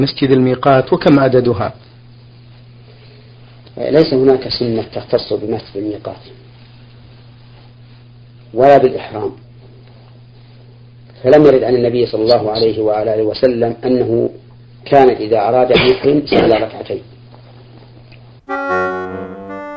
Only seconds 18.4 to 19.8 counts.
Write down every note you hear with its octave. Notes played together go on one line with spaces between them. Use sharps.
C#4 G4
F#2 F#4
F#2
G2
G2
D4